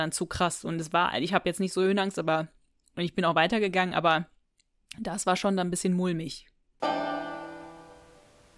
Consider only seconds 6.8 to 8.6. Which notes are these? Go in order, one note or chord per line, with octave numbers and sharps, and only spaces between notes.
E3 D4 D5 G5